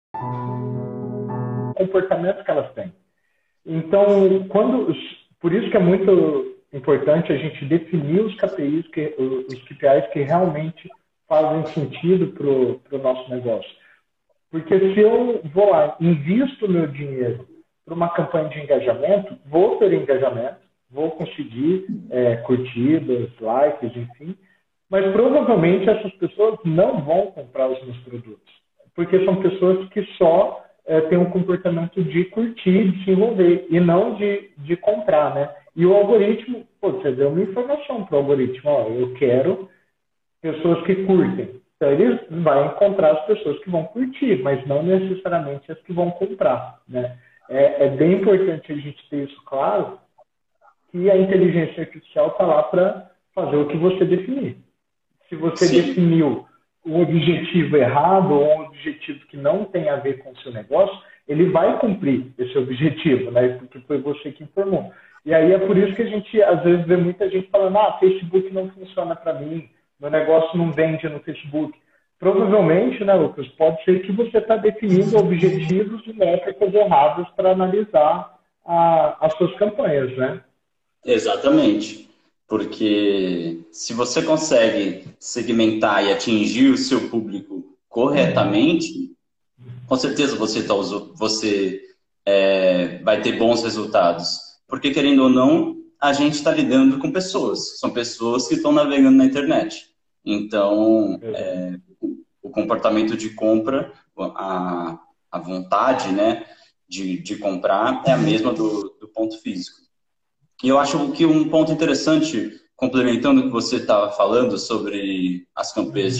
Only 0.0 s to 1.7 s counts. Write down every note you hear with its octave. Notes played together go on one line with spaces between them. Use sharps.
A5
B2 B5
G#3
B2
G#3
B2 A5
G#3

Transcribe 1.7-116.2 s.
comportamento que elas têm. Então, quando Por isso que é muito importante a gente definir os KPIs, que, os KPIs que realmente fazem sentido para o nosso negócio. Porque se eu vou lá, invisto meu dinheiro para uma campanha de engajamento, vou ter engajamento, vou conseguir é, curtidas, likes, enfim, mas provavelmente essas pessoas não vão comprar os meus produtos, porque são pessoas que só é, têm um comportamento de curtir, de se envolver, e não de, de comprar, né? E o algoritmo, pô, você deu uma informação para o algoritmo, ó, eu quero pessoas que curtem. Então ele vai encontrar as pessoas que vão curtir, mas não necessariamente as que vão comprar, né? É, é bem importante a gente ter isso claro, que a inteligência artificial está lá para fazer o que você definir. Se você Sim. definiu um objetivo errado ou um objetivo que não tem a ver com o seu negócio, ele vai cumprir esse objetivo, né? Porque foi você que informou. E aí é por isso que a gente, às vezes, vê muita gente falando, ah, Facebook não funciona para mim, meu negócio não vende no Facebook. Provavelmente, né, Lucas, pode ser que você está definindo objetivos e métricas erradas para analisar a, as suas campanhas, né? Exatamente. Porque se você consegue segmentar e atingir o seu público corretamente, com certeza você, tá, você é, vai ter bons resultados. Porque, querendo ou não, a gente está lidando com pessoas. São pessoas que estão navegando na internet. Então, é, o comportamento de compra, a, a vontade né, de, de comprar é a mesma do, do ponto físico. E eu acho que um ponto interessante, complementando o que você estava falando sobre as campanhas